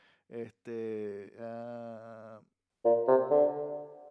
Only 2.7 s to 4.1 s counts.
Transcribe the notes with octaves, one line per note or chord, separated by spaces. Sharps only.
A#2
C3
D3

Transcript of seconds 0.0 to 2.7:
Este, ah,